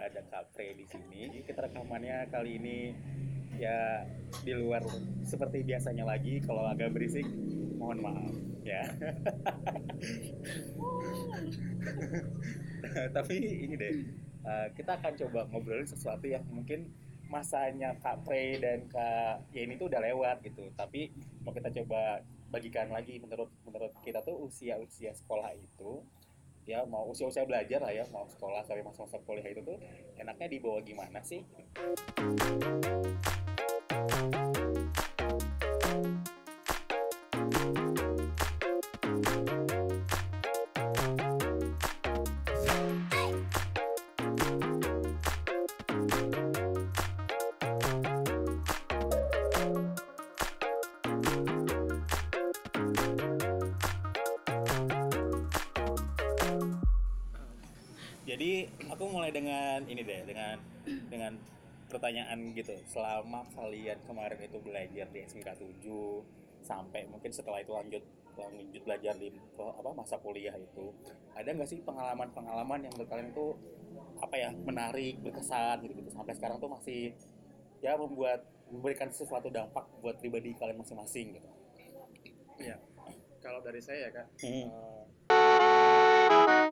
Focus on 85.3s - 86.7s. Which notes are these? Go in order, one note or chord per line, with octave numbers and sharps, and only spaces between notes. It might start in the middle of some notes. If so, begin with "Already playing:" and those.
Already playing: F#4 A4
F#4 A4
E4 G#4
D#4 F#4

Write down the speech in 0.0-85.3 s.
ada Kak Pre di sini. Kita rekamannya kali ini ya di luar seperti biasanya lagi. Kalau agak berisik, mohon maaf ya. Tapi ini deh, eh, kita akan coba ngobrolin sesuatu yang mungkin masanya Kak Pre dan Kak Yeni itu udah lewat gitu. Tapi mau kita coba bagikan lagi menurut menurut kita tuh usia usia sekolah itu ya mau usia usia belajar lah ya mau sekolah sampai masa masa kuliah itu tuh enaknya dibawa gimana sih jadi aku mulai dengan ini deh dengan dengan pertanyaan gitu selama kalian kemarin itu belajar di SMK 7 sampai mungkin setelah itu lanjut lanjut belajar di apa masa kuliah itu ada nggak sih pengalaman-pengalaman yang menurut kalian itu apa ya menarik berkesan gitu gitu sampai sekarang tuh masih ya membuat memberikan sesuatu dampak buat pribadi kalian masing-masing gitu Iya. Kalau dari saya ya kak, Hmm. eh,